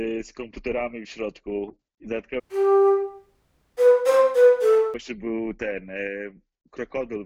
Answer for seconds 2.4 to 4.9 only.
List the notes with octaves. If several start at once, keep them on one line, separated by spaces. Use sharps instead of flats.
G4
B4
C5
B4
A4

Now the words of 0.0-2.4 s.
z komputerami w środku. Dodatkowo